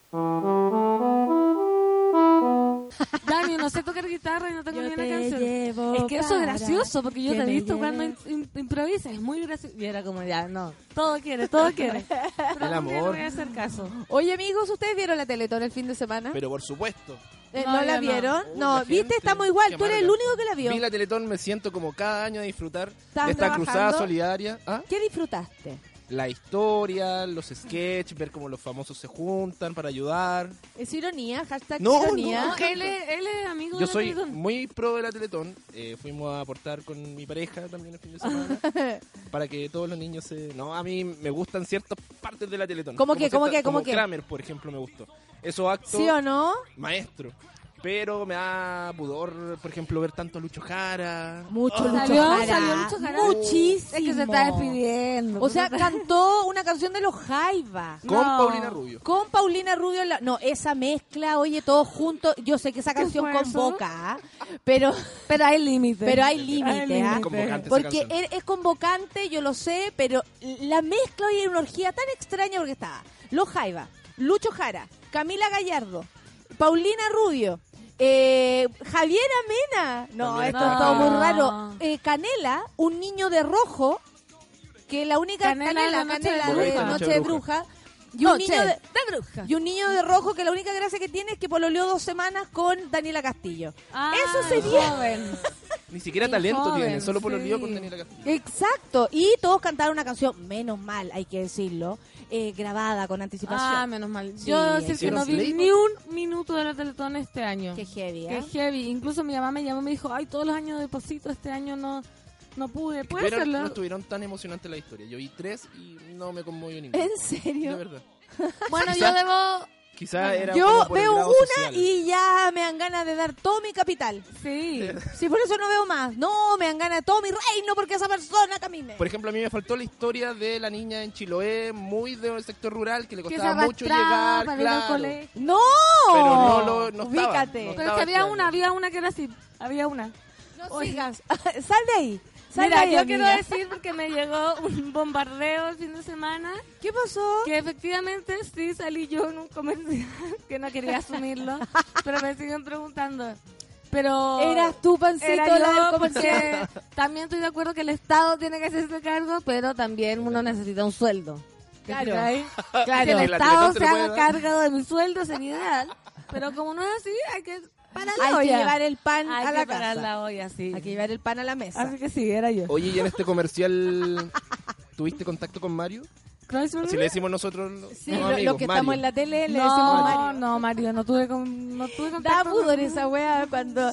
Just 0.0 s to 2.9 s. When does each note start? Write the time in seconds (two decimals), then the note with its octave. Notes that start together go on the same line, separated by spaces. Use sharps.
0.13 E3
0.42 G3
0.71 A3
1.00 B3
1.28 E4
1.56 G4
2.13 E4
2.42 B3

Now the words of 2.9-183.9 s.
Dani, no sé tocar guitarra y no tengo Yo ni una te canción. llevo Es que eso es gracioso, porque yo te he visto cuando lleves. im- im- improvisa, es muy gracioso. Y era como, ya, no, todo quiere, todo quiere. Pero El amor. voy a hacer caso. Oye, amigos, ¿ustedes vieron la Teletón el fin de semana? Pero por supuesto. Eh, No, ¿No, la no. vieron? No, la viste, gente, estamos igual. Tú eres el único que la vio. Vi la Teletón, me siento como cada año a disfrutar ¿Estás de esta trabajando? cruzada solidaria. ¿Ah? ¿Qué disfrutaste? La historia, los sketches, ver cómo los famosos se juntan para ayudar. ¿Es ironía? Hashtag No, ironía. No, él, es, él es amigo Yo de la soy Teletón. muy pro de la Teletón. Eh, fuimos a aportar con mi pareja también el fin de semana para que todos los niños se... No, a mí me gustan ciertas partes de la Teletón. ¿Cómo que, cómo que, cómo como que? Kramer, por ejemplo, me gustó. Esos actos... ¿Sí o no? Maestro. Pero me da pudor, por ejemplo, ver tanto a Lucho Jara. Mucho Oh, Lucho ¿Salió? Jara. ¿Salió Lucho Jara? Muchísimo. Es que se está despidiendo. O sea, cantó una canción de los Jaiba. Con No. Paulina Rubio. Con Paulina Rubio, la- no, esa mezcla, oye, todos juntos. Yo sé que esa canción convoca, ¿ah? pero, pero hay límite. pero hay límite, ¿ah? Esa Porque es, es convocante, yo lo sé, pero la mezcla hoy era una orgía tan extraña porque estaba Los Jaiba, Lucho Jara, Camila Gallardo, Paulina Rubio, eh, Javier Amena. No, También esto es está. todo muy No. raro. Eh, Canela, un niño de rojo, que la única Canela, Canela, la noche Canela de. Noche de Bruja. Y un, niño de, bruja. y un niño de rojo que la única gracia que tiene es que pololeó dos semanas con Daniela Castillo. Ah, Eso sería. joven. Ni siquiera Qué talento joven, tiene, solo por el lío con Daniela Castillo. Exacto. Y todos cantaron una canción, menos mal, hay que decirlo, eh, grabada con anticipación. Ah, menos mal. Sí, Yo decir que no vi ni un minuto de la Teletón este año. Qué heavy, Qué ¿eh? heavy. Incluso mi mamá me llamó y me dijo, ay, todos los años deposito, este año no, no pude. ¿Puede Pero hacerlo? no estuvieron tan emocionantes la historia. Yo vi tres y no me conmovió ninguno. ¿En De serio? verdad. Bueno, yo debo... Quizá era Yo veo una social. y ya me dan ganas de dar todo mi capital. Sí. Sí, por eso no veo más. No, me dan ganas de todo mi reino porque esa persona camine. Por ejemplo, a mí me faltó la historia de la niña en Chiloé, muy del sector rural, que le Que costaba mucho llegar, para ir al claro. colegio. ¡No! Pero no lo- no estaba, Ubícate. no Pero es que había una, había una que era así. Había una. No Oye. sigas. Sal de ahí. Mira, yo quiero decir porque me llegó un bombardeo el fin de semana ¿Qué pasó? que efectivamente sí salí yo en un comercial que no quería asumirlo, pero me siguen preguntando. Pero Eras tú, pancito, era la yo, del comercial. porque también estoy de acuerdo que el Estado tiene que hacerse cargo, pero también uno necesita un sueldo. Claro. Claro. Que el Estado se haga cargo de mi sueldo sería ideal, pero como no es así, hay que parar la Hay que olla. llevar el pan Hay a que la parar casa. la olla, sí. Hay que llevar el pan a la mesa. Así que sí, era yo. Oye, ¿y en este comercial tuviste contacto con Mario? Así le decimos nosotros los Sí, los lo, amigos, lo que Mario. estamos en la tele le no, decimos Mario. no, Mario, no tuve, con, no tuve Da contacto. pudor con- esa wea cuando...